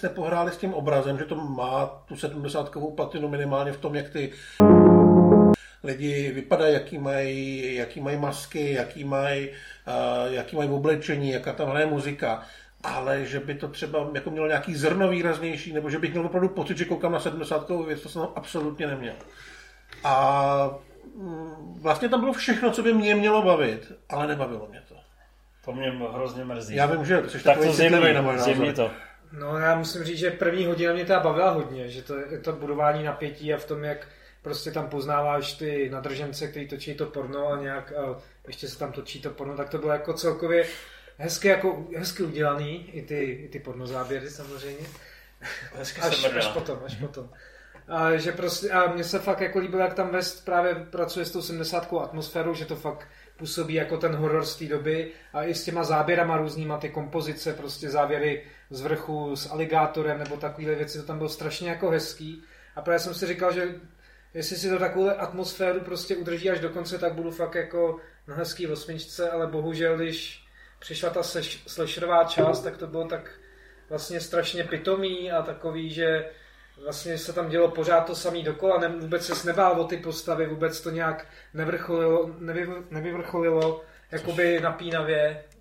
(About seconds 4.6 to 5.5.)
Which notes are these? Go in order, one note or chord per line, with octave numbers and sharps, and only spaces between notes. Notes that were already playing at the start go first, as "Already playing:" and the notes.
Already playing: G2 G#3
F3
F3
G#3
F3
G#3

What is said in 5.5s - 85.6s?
lidi vypadají, jaký mají, jaký mají masky, jaký mají, uh, jaký mají oblečení, jaká tam hraje muzika ale že by to třeba jako mělo nějaký zrno výraznější, nebo že bych měl opravdu pocit, že koukám na 70 věc, to jsem tam absolutně neměl. A mm, vlastně tam bylo všechno, co by mě mělo bavit, ale nebavilo mě to. To mě hrozně mrzí. Já vím, že jsi tak takový to zimní, na můj zimní to. No já musím říct, že první hodina mě teda bavila hodně, že to, to budování napětí a v tom, jak prostě tam poznáváš ty nadržence, který točí to porno a nějak a ještě se tam točí to porno, tak to bylo jako celkově hezky, jako, hezky udělaný, i ty, i ty pornozáběry samozřejmě. Hezky Až, se až potom, až potom. A, že prostě, a mně se fakt jako líbilo, jak tam West právě pracuje s tou 70 atmosférou, že to fakt působí jako ten horor z té doby a i s těma záběrama různýma, ty kompozice, prostě závěry z vrchu s aligátorem nebo takovéhle věci, to tam bylo strašně jako hezký. A právě jsem si říkal, že jestli si to takovou atmosféru prostě udrží až do konce, tak budu fakt jako na hezký osmičce, ale bohužel, když přišla ta slash- slasherová část, tak to bylo tak vlastně strašně pitomý a takový, že vlastně se tam dělo pořád to samý dokola, ne, vůbec se nebál o ty postavy, vůbec to nějak nevrcholilo, nevy, nevyvrcholilo, jakoby napínavě,